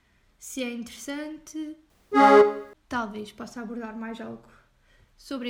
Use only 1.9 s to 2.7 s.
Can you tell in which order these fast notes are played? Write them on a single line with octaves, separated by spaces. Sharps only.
G#4 C#4 G#3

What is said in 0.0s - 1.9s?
Se é interessante,